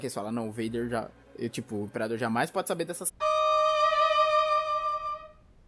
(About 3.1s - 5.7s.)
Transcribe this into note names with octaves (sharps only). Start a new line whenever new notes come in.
D#5 D6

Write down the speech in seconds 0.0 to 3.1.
Que eles falam, não, o Vader já. Eu, tipo, o Imperador jamais pode saber dessas